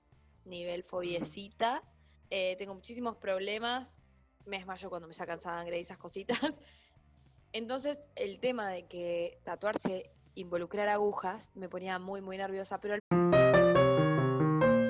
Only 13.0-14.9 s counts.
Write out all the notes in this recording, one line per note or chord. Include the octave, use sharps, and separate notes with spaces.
F3
C3 D#5
F3 D5
C3 C#5
D#3
C3
D#3
A#2 C5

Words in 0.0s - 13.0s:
nivel fobiecita. Eh, tengo muchísimos problemas, me desmayo cuando me sacan sangre y esas cositas. Entonces, el tema de que tatuarse involucrar agujas me ponía muy, muy nerviosa, pero al